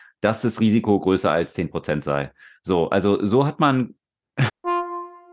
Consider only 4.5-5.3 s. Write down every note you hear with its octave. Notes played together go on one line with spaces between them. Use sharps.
F4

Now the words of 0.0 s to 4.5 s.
dass das Risiko größer als 10 Prozent sei. So, also so hat man